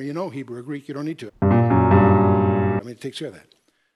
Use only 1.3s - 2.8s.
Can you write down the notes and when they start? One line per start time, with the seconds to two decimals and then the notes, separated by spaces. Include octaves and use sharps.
1.42 G2
1.51 A#2
1.70 F#2
1.91 G2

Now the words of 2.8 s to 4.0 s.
I mean, it takes care of that.